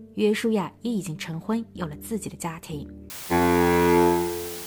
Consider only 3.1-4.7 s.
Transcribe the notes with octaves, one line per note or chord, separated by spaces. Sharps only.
F2